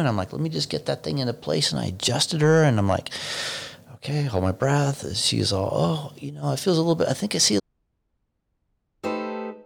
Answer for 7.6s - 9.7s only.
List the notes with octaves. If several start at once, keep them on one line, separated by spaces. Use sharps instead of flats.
A3 D#4 G4 A4 B4 C5